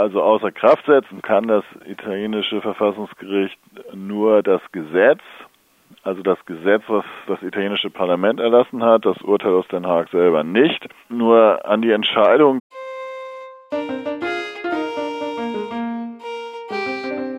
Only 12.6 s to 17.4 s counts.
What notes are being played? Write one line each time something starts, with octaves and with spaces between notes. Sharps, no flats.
C5
D4 A#4
C4
D4
F4 G#4
F4
D#4 A#4
D4
D4
A#3
G#3
A#3
A#4
G#3 G4
C4
C4
D4
C4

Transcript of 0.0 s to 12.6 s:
also außer Kraft setzen kann das italienische Verfassungsgericht nur das Gesetz also das Gesetz, was das italienische Parlament erlassen hat, das Urteil aus Den Haag selber nicht. Nur an die Entscheidung